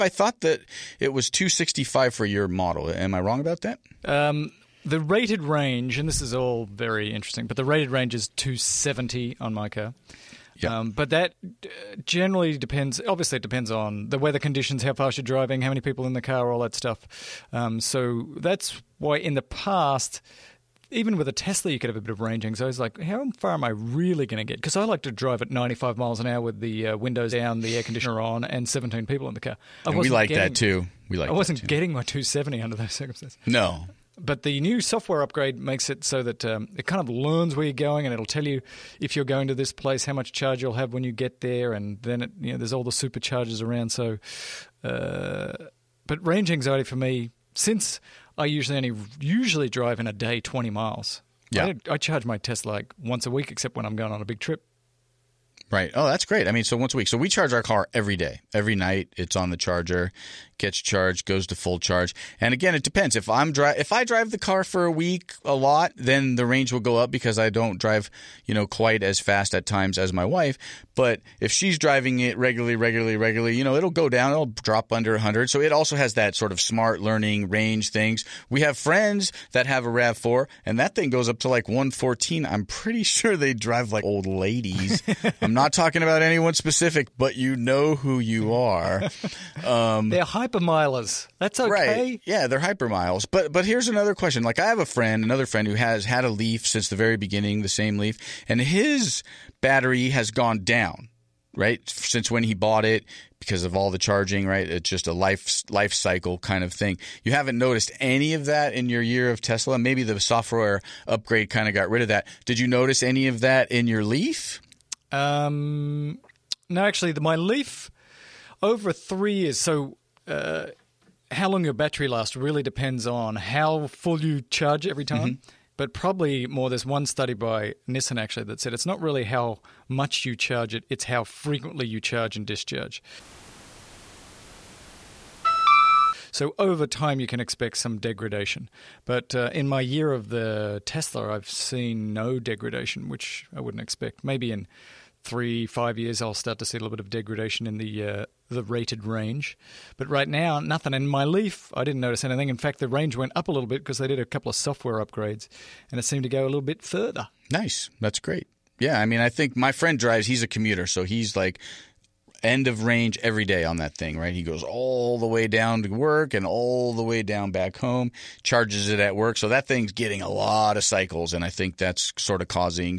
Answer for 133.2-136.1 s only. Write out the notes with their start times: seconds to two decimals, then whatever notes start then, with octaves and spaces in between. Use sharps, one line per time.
135.45 E6
135.67 D6